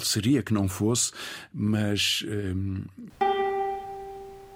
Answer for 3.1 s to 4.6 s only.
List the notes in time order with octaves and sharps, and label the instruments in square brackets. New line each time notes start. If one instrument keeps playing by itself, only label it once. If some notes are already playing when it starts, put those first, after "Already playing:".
[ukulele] G4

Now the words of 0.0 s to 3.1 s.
seria que não fosse, mas